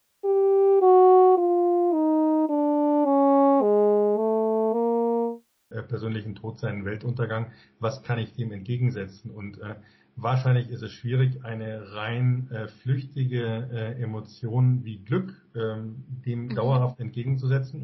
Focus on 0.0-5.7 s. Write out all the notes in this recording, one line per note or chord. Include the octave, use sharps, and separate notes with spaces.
G4
F#4
F4
D#4
D4
C#4
G#3
A3
A#3